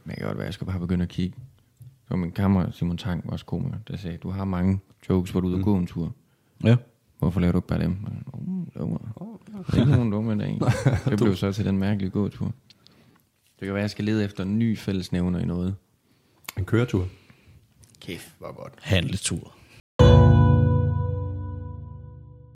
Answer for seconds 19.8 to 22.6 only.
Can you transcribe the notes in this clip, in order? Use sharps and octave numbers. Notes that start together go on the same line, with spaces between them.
C#2 F#2 A#2 D3 B4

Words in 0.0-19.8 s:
Men jeg kan godt være, jeg skal bare begynde at kigge. Så min kammerat Simon Tang, også komiker, der sagde, du har mange jokes, hvor du er ude og gå en tur. Ja. Hvorfor laver du ikke bare dem? Oh. Det er ikke nogen dumme dag. Det blev så til den mærkelige gåtur. Det kan være, jeg skal lede efter en ny fællesnævner i noget. En køretur. Kæft, hvor godt. Handletur.